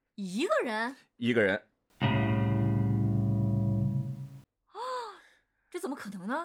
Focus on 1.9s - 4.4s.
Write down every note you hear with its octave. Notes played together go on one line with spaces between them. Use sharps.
C2 A2 C#3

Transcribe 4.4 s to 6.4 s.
啊。这怎么可能呢？